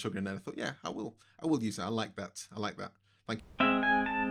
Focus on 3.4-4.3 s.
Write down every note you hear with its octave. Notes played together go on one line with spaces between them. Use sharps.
G#3 C4 E5
G#5
A5